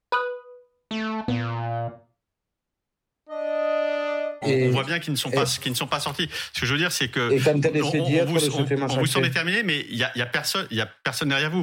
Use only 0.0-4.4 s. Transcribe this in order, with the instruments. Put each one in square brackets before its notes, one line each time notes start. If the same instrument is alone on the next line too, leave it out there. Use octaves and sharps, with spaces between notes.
[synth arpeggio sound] B4 D#6 F#6
[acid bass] A3
[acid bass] A#2 [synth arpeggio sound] B3
[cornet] D4 [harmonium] D#5